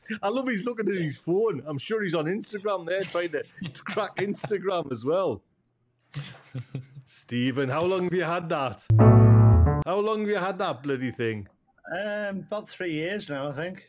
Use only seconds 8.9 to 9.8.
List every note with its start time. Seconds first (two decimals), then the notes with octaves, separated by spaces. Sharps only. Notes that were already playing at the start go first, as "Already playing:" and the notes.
Already playing: A2
8.99 B1 B2 A3
9.53 E2
9.66 D3